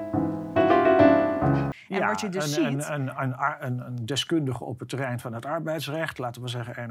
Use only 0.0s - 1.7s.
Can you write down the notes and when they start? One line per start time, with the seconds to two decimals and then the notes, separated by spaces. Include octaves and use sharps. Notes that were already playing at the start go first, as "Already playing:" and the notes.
Already playing: G#2 E4
0.13 G#2 E3
0.56 G#2 F3 E4 F#4
0.70 F4 G4
0.85 E4 F#4
0.99 G#2 F3 D4 E4
1.41 C#2 C#3 E3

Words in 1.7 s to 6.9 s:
En wat je dus een, ziet... Een, een, een, een deskundige op het terrein van het arbeidsrecht, laten we zeggen een